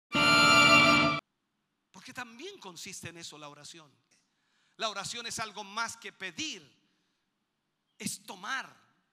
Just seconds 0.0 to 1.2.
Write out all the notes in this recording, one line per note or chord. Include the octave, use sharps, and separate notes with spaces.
D#2 D4 E5 D6 F6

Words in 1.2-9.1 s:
Porque también consiste en eso la oración. La oración es algo más que pedir, es tomar